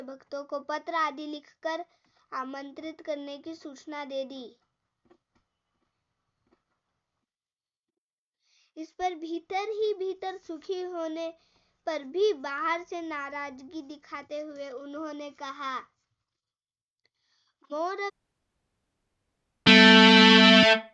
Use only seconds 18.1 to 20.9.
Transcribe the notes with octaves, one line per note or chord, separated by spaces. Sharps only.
G3 A3 B3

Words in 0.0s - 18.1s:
भक्तों को पत्र आदि लिखकर आमंत्रित करने की सूचना दे दी। इस पर भीतर ही भीतर सुखी होने पर भी बाहर से नाराज़गी दिखाते हुए उन्होंने कहा, मोर